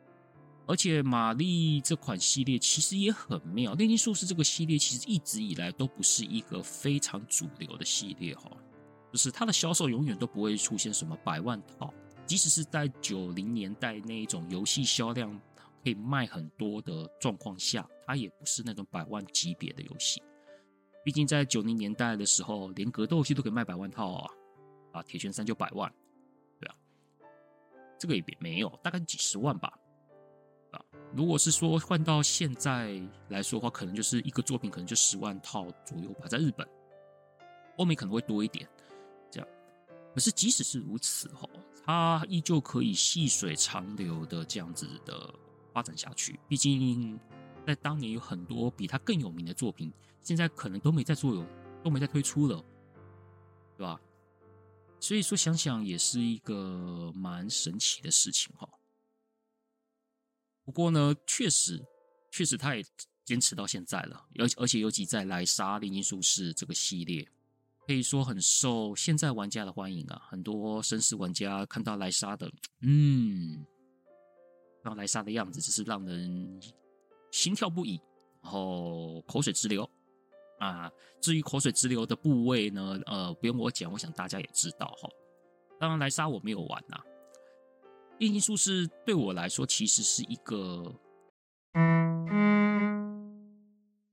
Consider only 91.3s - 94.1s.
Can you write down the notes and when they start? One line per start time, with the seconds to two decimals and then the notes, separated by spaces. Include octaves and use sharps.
91.76 E3
92.31 G#3